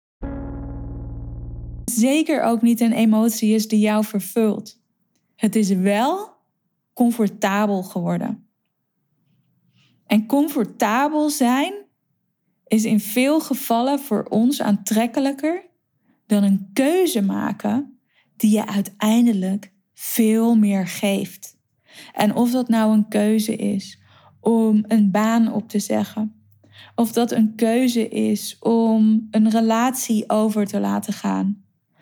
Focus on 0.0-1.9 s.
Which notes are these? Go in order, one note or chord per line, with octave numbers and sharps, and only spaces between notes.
D#1 A#1 C#4